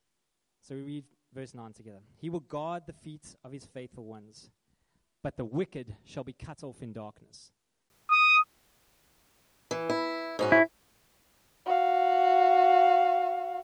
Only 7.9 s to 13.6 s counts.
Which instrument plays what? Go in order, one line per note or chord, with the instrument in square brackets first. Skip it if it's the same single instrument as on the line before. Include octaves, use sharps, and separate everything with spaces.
[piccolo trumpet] D#6
[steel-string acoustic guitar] E3
E4
G#2 C#4 F#4
[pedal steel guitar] E4
[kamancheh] F#4 F5